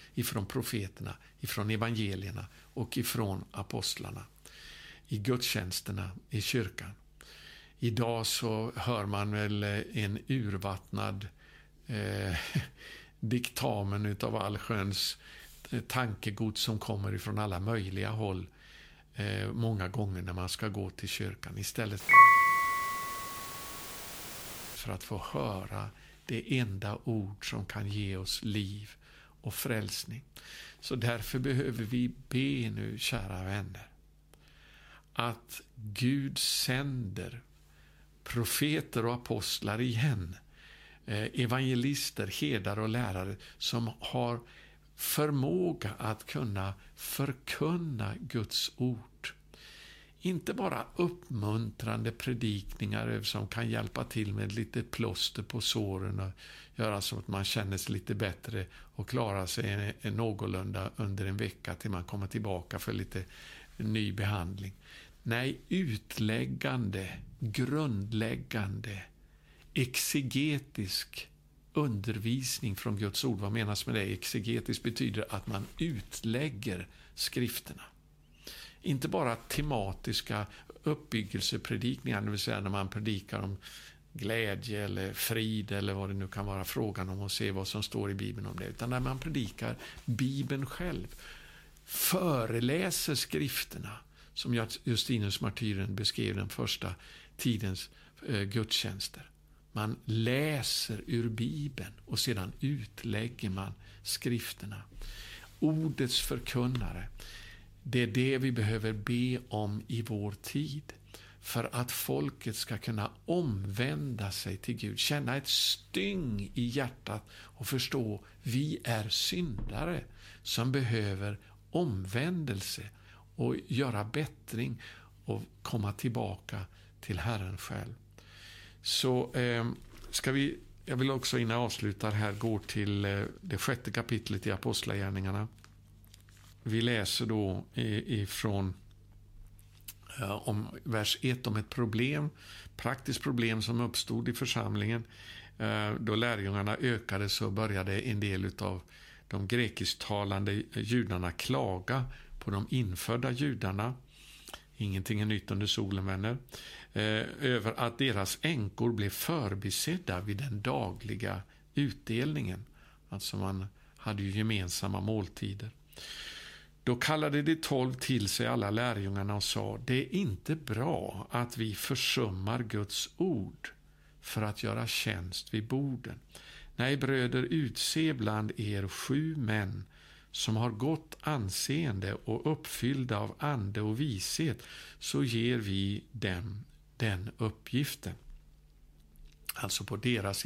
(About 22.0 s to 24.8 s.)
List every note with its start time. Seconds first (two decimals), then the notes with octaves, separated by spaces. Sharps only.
22.09 C#6 B6 C#7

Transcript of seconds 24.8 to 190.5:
för att få höra det enda ord som kan ge oss liv och frälsning. Så därför behöver vi be nu, kära vänner, att Gud sänder profeter och apostlar igen, eh, evangelister, herdar och lärare som har förmåga att kunna förkunna Guds ord inte bara uppmuntrande predikningar som kan hjälpa till med lite plåster på såren och göra så att man känner sig lite bättre och klarar sig någorlunda under en vecka till man kommer tillbaka för lite ny behandling. Nej, utläggande, grundläggande, exegetisk undervisning från Guds ord. Vad menas med det? Exegetisk betyder att man utlägger skrifterna. Inte bara tematiska uppbyggelsepredikningar, det vill säga när man predikar om glädje eller frid eller vad det nu kan vara frågan om och se vad som står i Bibeln om det, utan när man predikar Bibeln själv, föreläser skrifterna, som Justinus martyren beskrev den första tidens eh, gudstjänster. Man läser ur Bibeln och sedan utlägger man skrifterna. Ordets förkunnare. Det är det vi behöver be om i vår tid för att folket ska kunna omvända sig till Gud, känna ett styng i hjärtat och förstå vi är syndare som behöver omvändelse och göra bättring och komma tillbaka till Herren själv. Så eh, ska vi, jag vill också innan jag avslutar här gå till eh, det sjätte kapitlet i Apostlagärningarna. Vi läser då ifrån eh, om vers 1 om ett problem, praktiskt problem som uppstod i församlingen. Eh, då lärjungarna ökade så började en del av de grekisktalande judarna klaga på de infödda judarna. Ingenting är nytt under solen, vänner. Eh, över att deras änkor blev förbisedda vid den dagliga utdelningen. Alltså man hade ju gemensamma måltider. Då kallade de tolv till sig alla lärjungarna och sa, det är inte bra att vi försummar Guds ord för att göra tjänst vid borden. Nej, bröder, utse bland er sju män som har gott anseende och uppfyllda av ande och vishet, så ger vi dem den uppgiften. Alltså på deras